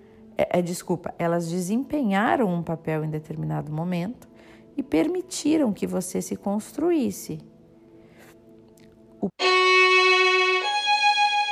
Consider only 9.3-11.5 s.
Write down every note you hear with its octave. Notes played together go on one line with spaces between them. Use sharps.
F#4
G#5